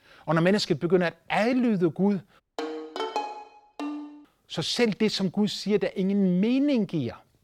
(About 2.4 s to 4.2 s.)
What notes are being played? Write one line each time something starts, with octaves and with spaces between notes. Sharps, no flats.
D#3
F#4 A4
G#5
D4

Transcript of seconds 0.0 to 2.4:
Og når mennesket begynder at adlyde Gud,